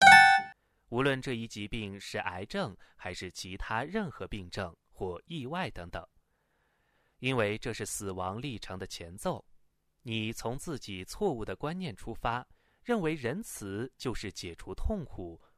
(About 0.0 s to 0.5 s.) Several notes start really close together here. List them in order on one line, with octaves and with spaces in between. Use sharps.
G5 F#5 A5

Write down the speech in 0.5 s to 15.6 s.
无论这一疾病是癌症还是其他任何病症或意外等等，因为这是死亡历程的前奏。你从自己错误的观念出发，认为仁慈就是解除痛苦，